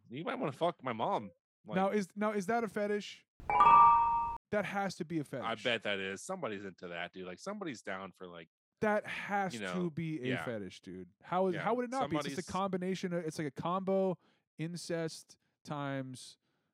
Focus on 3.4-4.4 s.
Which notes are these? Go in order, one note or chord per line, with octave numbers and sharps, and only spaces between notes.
G#5
B5
D6
A#5
D6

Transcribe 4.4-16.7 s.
That has to be a fetish. I bet that is somebody's into that, dude. Like somebody's down for like that has you to be a yeah. fetish, dude. How is Yeah, how would it not be? It's just a combination. Of, it's like a combo incest times